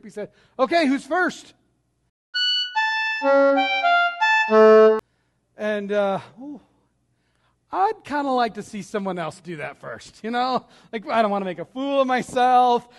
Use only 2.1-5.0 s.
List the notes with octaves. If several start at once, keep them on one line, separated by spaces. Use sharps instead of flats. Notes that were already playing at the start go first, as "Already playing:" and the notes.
F#6
A5
C#4
G5
F5
A5
A3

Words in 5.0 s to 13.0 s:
And uh, I'd kind of like to see someone else do that first, you know? Like, I don't want to make a fool of myself.